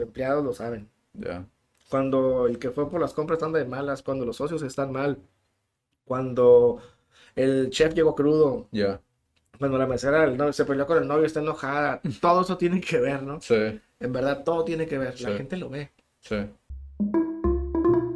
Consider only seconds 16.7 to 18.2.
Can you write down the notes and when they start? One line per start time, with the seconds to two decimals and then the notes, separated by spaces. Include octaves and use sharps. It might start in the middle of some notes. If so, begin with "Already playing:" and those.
Already playing: C#2
17.00 G#3
17.14 E4
17.44 C#2 F4
17.75 E4
17.85 B2 F4
17.94 E4